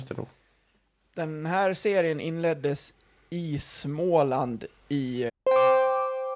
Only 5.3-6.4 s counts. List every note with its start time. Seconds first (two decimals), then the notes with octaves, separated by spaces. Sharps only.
5.47 C5
5.51 G5
5.56 D6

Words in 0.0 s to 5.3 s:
det nog. Den här serien inleddes i Småland i,